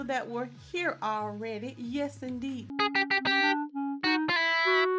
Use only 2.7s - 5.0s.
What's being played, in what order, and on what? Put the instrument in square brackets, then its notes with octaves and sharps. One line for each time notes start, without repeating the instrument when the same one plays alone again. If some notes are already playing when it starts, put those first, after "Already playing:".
Already playing: [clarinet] C#4
[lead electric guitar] G#4
G4
G4
[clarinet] C4
[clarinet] C#4 [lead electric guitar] G4
[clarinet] D4
C#4
[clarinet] D#4 [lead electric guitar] F#4
[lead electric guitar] F4
E4
[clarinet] F#4